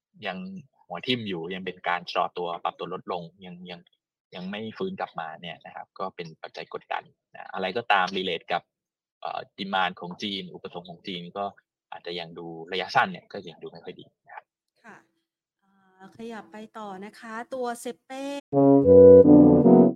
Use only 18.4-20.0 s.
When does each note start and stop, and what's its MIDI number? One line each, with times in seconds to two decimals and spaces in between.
18.53 18.79 49
18.84 19.21 42
18.84 19.21 71
19.23 19.60 41
19.23 19.60 50
19.23 19.60 54
19.23 19.60 59
19.23 19.60 62
19.62 19.85 49
19.62 19.85 54
19.62 19.85 58
19.62 19.85 59
19.62 19.85 64